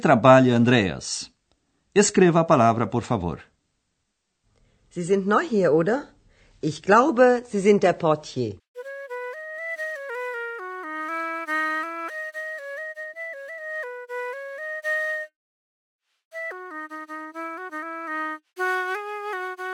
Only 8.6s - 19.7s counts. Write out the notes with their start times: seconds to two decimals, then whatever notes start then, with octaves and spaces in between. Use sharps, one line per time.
8.76 B4
8.84 C#5
9.09 B4
9.33 D#5
9.58 E5
9.77 D#5
9.96 C#5
10.09 A#4
10.15 B4
10.34 A#4
10.59 F#4
10.83 D#4
11.09 E4
11.46 D#4
11.83 E4
12.09 D#5
12.33 D#5
12.59 C#5
12.77 D#5
12.96 D#5
13.14 E5
13.33 C#5
13.49 E5
13.58 D#5
13.83 B4
14.08 B4
14.33 C#5
14.58 D#5
14.83 D#5
16.32 E5
16.51 F#4
16.71 D#4
16.89 D#4
17.08 D#4
17.33 E4
17.57 F#4
17.71 D#4
17.82 E4
18.07 D#4
18.57 F#4
18.95 G#4
19.33 F#4
19.57 F#4